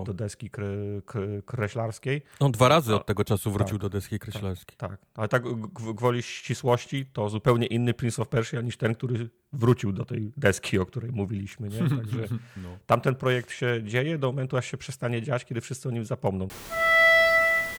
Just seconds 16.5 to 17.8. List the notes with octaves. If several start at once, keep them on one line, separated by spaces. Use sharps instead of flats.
E5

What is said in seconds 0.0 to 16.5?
do deski kre, kre, kreślarskiej. No dwa razy od tego czasu wrócił tak, do deski kreślarskiej. Tak, tak. ale tak gwoli ścisłości to zupełnie inny Prince of Persia niż ten, który wrócił do tej deski, o której mówiliśmy, nie? Także no. tamten projekt się dzieje do momentu, aż się przestanie dziać, kiedy wszyscy o nim zapomną,